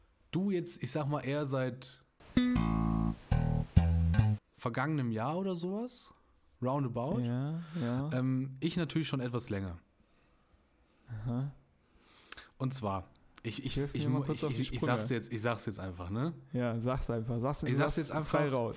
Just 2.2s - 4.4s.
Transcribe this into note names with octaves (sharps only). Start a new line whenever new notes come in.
B3
A1
D#1
E2
G#2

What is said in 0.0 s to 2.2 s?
Du jetzt, ich sag mal, eher seit